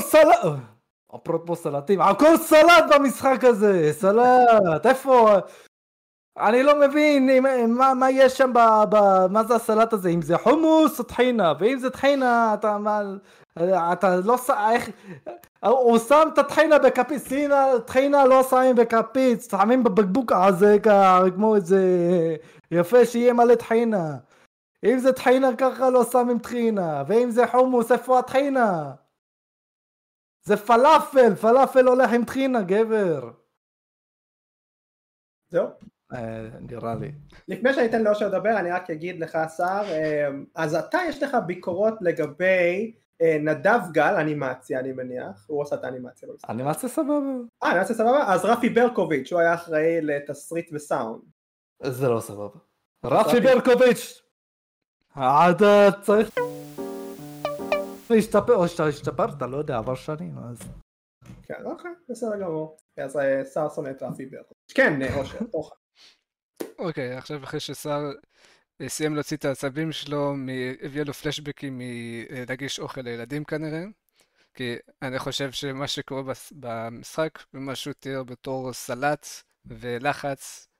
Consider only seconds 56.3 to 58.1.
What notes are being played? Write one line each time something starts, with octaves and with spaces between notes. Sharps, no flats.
D3 B4
G3 A#3 C#4 G4
D3
D5
G3 A#3 C#4 G4
D5